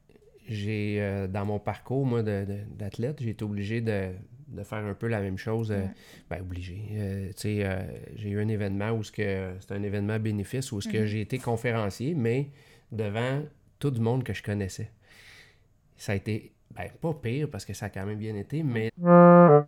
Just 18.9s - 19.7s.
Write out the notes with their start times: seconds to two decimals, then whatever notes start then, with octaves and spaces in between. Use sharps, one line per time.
19.00 F3
19.48 D3